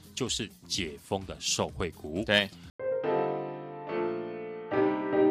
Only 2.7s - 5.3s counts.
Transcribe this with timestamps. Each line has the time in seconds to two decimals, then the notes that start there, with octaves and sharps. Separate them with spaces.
2.79 C5
2.92 A#4
3.03 D3 G3 C4 D#4 F4 A4
3.87 A#2 F3 A3 D4
4.71 C3 G3 D4 D#4 G4
5.13 D#4 G4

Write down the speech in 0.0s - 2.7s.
就是解封的受惠股。对，